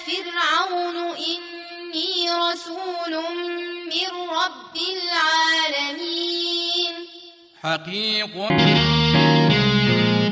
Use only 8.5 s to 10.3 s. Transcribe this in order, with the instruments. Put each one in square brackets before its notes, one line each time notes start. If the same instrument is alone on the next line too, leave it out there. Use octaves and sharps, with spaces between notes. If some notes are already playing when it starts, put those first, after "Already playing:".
Already playing: [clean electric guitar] D#3 F#3 C#4 F4
[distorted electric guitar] A#3
G#3
[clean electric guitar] D#2 [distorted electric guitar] A#3
[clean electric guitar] D#3 F#3 C#4 F4
[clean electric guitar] C2 [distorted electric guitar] G#3
[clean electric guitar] A#2 F3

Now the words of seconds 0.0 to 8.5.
فرعون إني رسول من رب العالمين. حقيق